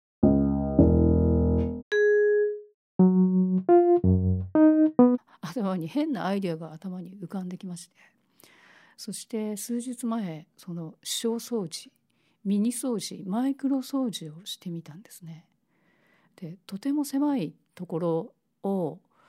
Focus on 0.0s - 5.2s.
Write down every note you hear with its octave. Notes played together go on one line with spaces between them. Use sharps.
C#2
E1
G#4
F#3
F4
F#2
D#4
B3